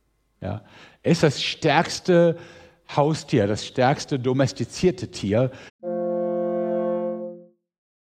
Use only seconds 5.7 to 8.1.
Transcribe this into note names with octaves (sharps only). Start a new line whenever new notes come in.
F3 A3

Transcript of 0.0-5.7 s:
Ja? Er ist das stärkste Haustier, das stärkste domestizierte Tier.